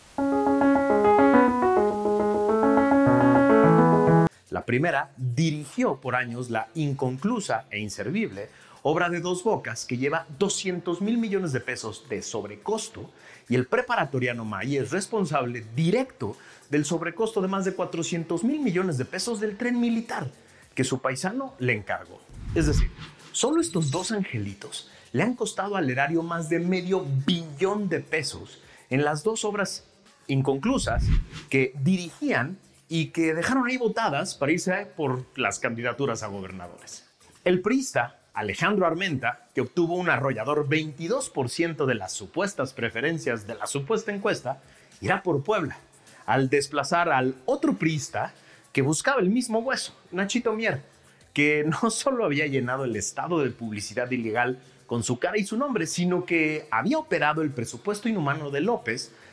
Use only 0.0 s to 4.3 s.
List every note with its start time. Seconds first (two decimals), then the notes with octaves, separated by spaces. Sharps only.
0.18 C#4
0.32 G#4
0.46 C#4
0.61 C#4
0.75 C#4
0.90 G#3
1.04 G#4
1.19 C#4
1.33 B3
1.48 B3
1.62 F#4
1.77 G#3
1.91 G#3
2.05 G#3
2.20 G#3
2.34 G#3
2.49 A3
2.63 C#4
2.77 C#4
2.91 C#4
3.06 B2
3.20 C#4
3.35 C#4
3.49 A3
3.64 E3
3.78 B3
3.93 G#3
4.07 E3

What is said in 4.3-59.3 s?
La primera dirigió por años la inconclusa e inservible obra de dos bocas que lleva 200 mil millones de pesos de sobrecosto y el preparatoriano May es responsable directo del sobrecosto de más de 400 mil millones de pesos del tren militar que su paisano le encargó. Es decir, solo estos dos angelitos le han costado al erario más de medio billón de pesos en las dos obras inconclusas que dirigían y que dejaron ahí votadas para irse por las candidaturas a gobernadores. El priista Alejandro Armenta, que obtuvo un arrollador 22% de las supuestas preferencias de la supuesta encuesta, irá por Puebla, al desplazar al otro priista que buscaba el mismo hueso, Nachito Mier, que no solo había llenado el estado de publicidad ilegal con su cara y su nombre, sino que había operado el presupuesto inhumano de López